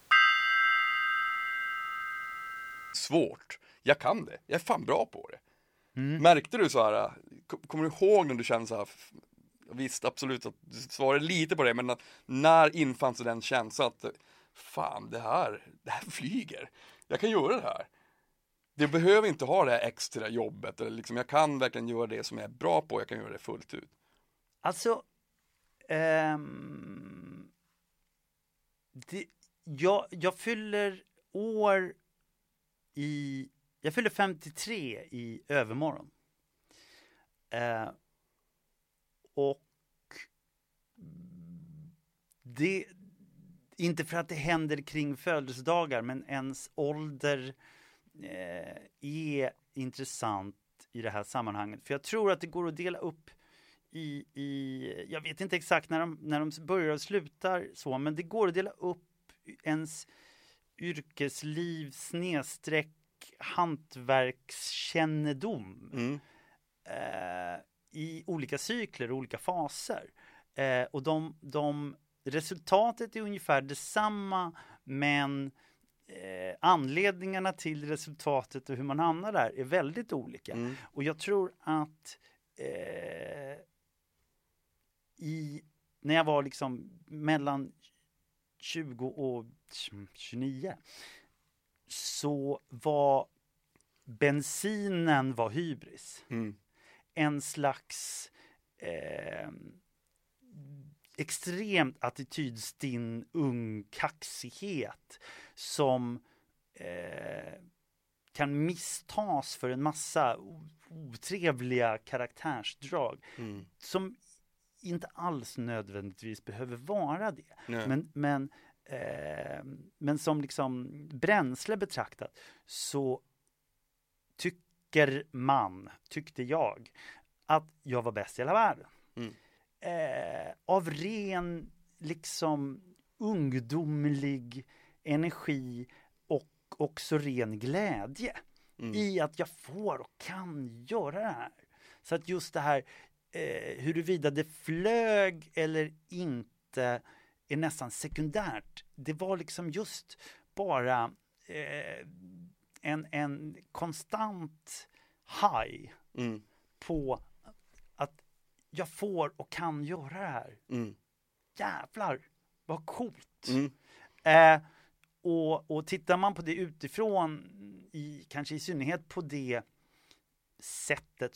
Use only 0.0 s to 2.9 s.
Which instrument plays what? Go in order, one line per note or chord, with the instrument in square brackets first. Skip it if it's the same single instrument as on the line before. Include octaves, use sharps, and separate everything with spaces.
[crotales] D#6 E6 G6 B6 C7 F7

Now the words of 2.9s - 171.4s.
svårt. Jag kan det, jag är fan bra på det. Mm. Märkte du så här, kommer du ihåg när du kände så här, visst absolut att du svarade lite på det, men när infann sig den känslan att fan det här, det här flyger. Jag kan göra det här. Det behöver inte ha det här extra jobbet, eller liksom, jag kan verkligen göra det som jag är bra på, jag kan göra det fullt ut. Alltså, um, det, jag, jag fyller år i, jag fyller 53 i övermorgon. Eh, och det, inte för att det händer kring födelsedagar, men ens ålder eh, är intressant i det här sammanhanget. För jag tror att det går att dela upp i, i jag vet inte exakt när de, när de börjar och slutar så, men det går att dela upp ens yrkesliv snedstreck hantverkskännedom mm. eh, i olika cykler och olika faser. Eh, och de, de Resultatet är ungefär detsamma men eh, anledningarna till resultatet och hur man hamnar där är väldigt olika. Mm. Och jag tror att eh, i, när jag var liksom mellan 20 och 29 så var bensinen var hybris. Mm. En slags eh, extremt attitydstinn ung kaxighet som eh, kan misstas för en massa otrevliga karaktärsdrag mm. som inte alls nödvändigtvis behöver vara det. Men, men, eh, men som liksom bränsle betraktat så tycker man, tyckte jag, att jag var bäst i hela världen. Mm eh, av ren liksom ungdomlig energi och också ren glädje mm. i att jag får och kan göra det här. Så att just det här eh, huruvida det flög eller inte är nästan sekundärt. Det var liksom just bara eh, en, en konstant high mm. på jag får och kan göra det här. Mm. Jävlar, vad coolt. Mm. Eh, och, och tittar man på det utifrån, i, kanske i synnerhet på det sättet